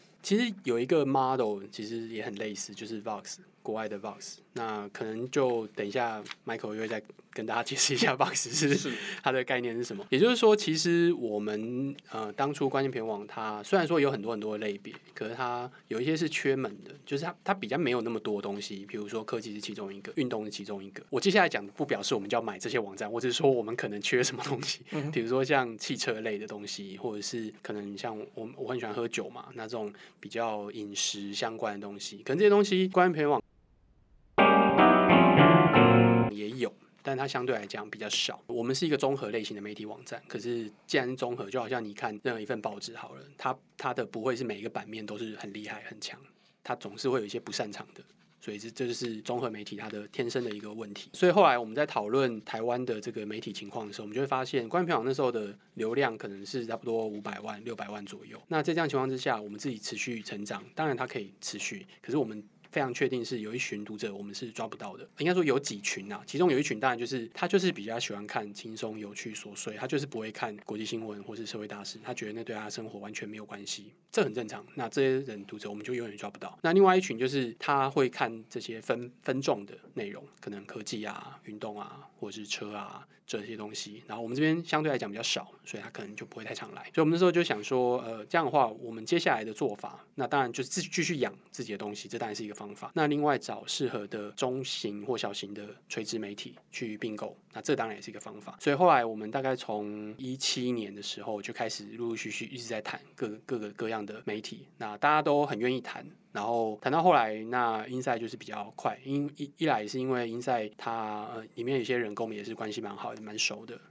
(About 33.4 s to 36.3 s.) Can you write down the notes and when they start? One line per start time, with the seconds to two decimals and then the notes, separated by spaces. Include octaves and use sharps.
34.38 G3 G#3 A#3 C#4 G4
34.78 F#3 B3 D#4 E4 F#4 G4
35.09 F3 G3 A3 C4 C#4
35.37 D3 E3 F#3 D4 F4
35.73 A#2 F#3 A#3 C4 A4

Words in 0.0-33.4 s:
其实有一个 model，其实也很类似，就是 Vox。国外的 Vox，那可能就等一下，Michael 又会再跟大家解释一下 Box 是 它的概念是什么。也就是说，其实我们呃当初关键评论网它虽然说有很多很多的类别，可是它有一些是缺门的，就是它它比较没有那么多东西。比如说科技是其中一个，运动是其中一个。我接下来讲不表示我们就要买这些网站，我只是说我们可能缺什么东西。比如说像汽车类的东西，或者是可能像我我很喜欢喝酒嘛，那这种比较饮食相关的东西，可能这些东西关键评论网。